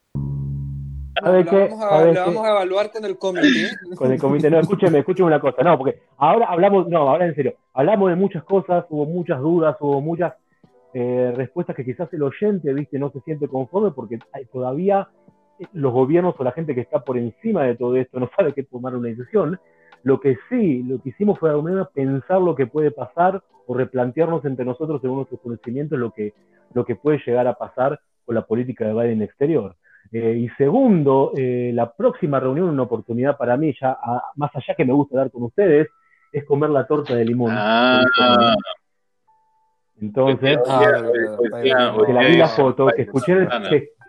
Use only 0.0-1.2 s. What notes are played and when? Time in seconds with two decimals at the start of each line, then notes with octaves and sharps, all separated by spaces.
0.15 C#2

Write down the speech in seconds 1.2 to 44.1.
vamos, a, vamos a evaluarte en el comité. Con el comité, no, escúcheme, escúcheme una cosa, no, porque ahora hablamos, no, ahora en serio, hablamos de muchas cosas, hubo muchas dudas, hubo muchas eh, respuestas que quizás el oyente, viste, no se siente conforme porque hay, todavía los gobiernos o la gente que está por encima de todo esto no sabe qué tomar una decisión. Lo que sí, lo que hicimos fue menos pensar lo que puede pasar o replantearnos entre nosotros, según nuestros conocimientos, lo que, lo que puede llegar a pasar con la política de Biden exterior. Eh, y segundo, eh, la próxima reunión, una oportunidad para mí, ya más allá que me gusta dar con ustedes, es comer la torta de limón. Ah. Entonces, que la vi la foto, que escuché, que